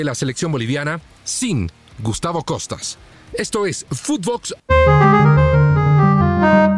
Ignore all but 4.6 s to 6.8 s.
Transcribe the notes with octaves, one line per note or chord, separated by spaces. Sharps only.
D#2 C5
D3 G#4
G#3 G4
G#4
D3
A#4
D#2 C5
D3 A#4
F1
G#4
D3
G4
G3
F2 F4
G3
D#4
G3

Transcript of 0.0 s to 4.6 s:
la selección boliviana sin Gustavo Costas. Esto es Footbox